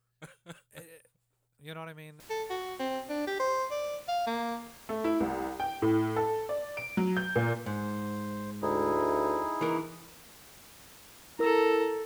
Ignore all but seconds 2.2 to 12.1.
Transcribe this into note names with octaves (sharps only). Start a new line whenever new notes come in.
A4
F#4
C4
D4
G4
C5
D5
F5
A#3
A3
E4
C2
G5
A2
A4
D5
D7
F#3
G6
A#2
G#2 C5
D2 D#4 E4 G#4
E3 A#4
E4 A4 A#4 A#5 E6